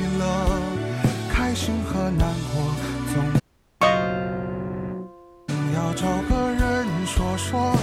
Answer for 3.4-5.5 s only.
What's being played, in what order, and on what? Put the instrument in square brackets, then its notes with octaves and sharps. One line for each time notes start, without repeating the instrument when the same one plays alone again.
[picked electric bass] F#1 B1 [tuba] F#3 [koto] F4 C5 [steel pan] D#5 C#6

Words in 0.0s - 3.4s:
乐？开心和难过，总